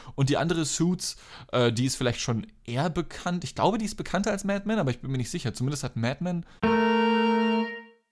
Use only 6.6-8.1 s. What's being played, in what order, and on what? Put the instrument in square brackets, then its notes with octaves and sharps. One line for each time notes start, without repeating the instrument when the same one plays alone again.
[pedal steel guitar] A3 [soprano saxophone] A#4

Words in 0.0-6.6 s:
Und die andere Suits, äh, die ist vielleicht schon eher bekannt. Ich glaube, die ist bekannter als Mad Men, aber ich bin mir nicht sicher. Zumindest hat Mad Men